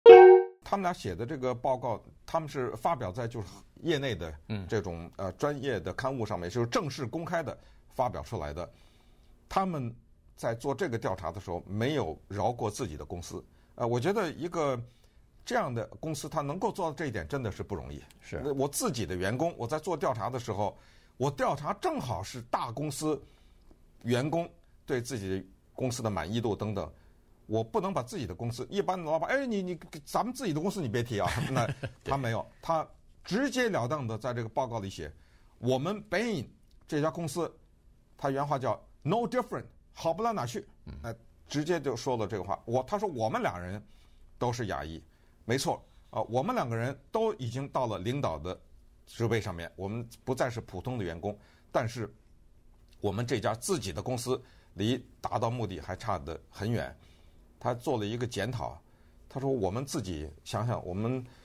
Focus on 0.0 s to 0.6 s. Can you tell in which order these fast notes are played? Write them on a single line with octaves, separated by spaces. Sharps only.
A#4 F#4 G5